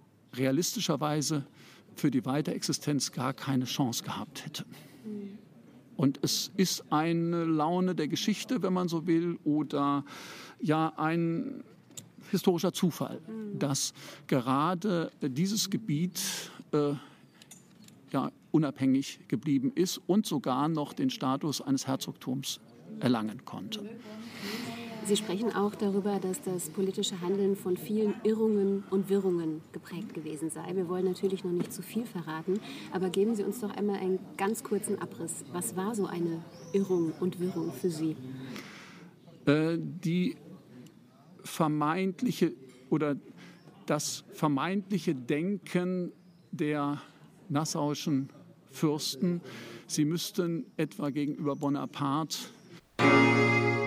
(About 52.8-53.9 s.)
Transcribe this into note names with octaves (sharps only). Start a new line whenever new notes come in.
A#2 C#4 G#4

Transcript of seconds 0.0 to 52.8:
realistischerweise für die Weiterexistenz gar keine Chance gehabt hätte. Und es ist eine Laune der Geschichte, wenn man so will, oder ja ein historischer Zufall, dass gerade dieses Gebiet äh, ja, unabhängig geblieben ist und sogar noch den Status eines Herzogtums erlangen konnte. Sie sprechen auch darüber, dass das politische Handeln von vielen Irrungen und Wirrungen geprägt gewesen sei. Wir wollen natürlich noch nicht zu viel verraten, aber geben Sie uns doch einmal einen ganz kurzen Abriss. Was war so eine Irrung und Wirrung für Sie? Äh, die vermeintliche oder das vermeintliche Denken der nassauischen Fürsten, sie müssten etwa gegenüber Bonaparte